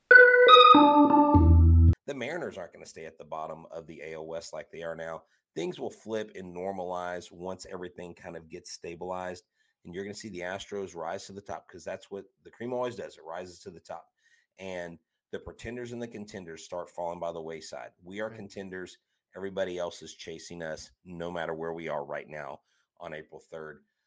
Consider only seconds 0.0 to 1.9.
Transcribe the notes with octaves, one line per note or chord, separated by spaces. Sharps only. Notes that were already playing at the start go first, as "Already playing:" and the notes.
B4
D#6
D4
D4
E2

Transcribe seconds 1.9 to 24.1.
The Mariners aren't going to stay at the bottom of the AL West like they are now. Things will flip and normalize once everything kind of gets stabilized and you're going to see the Astros rise to the top because that's what the cream always does. It rises to the top, and the pretenders and the contenders start falling by the wayside. We are contenders. Everybody else is chasing us, no matter where we are right now on April 3rd.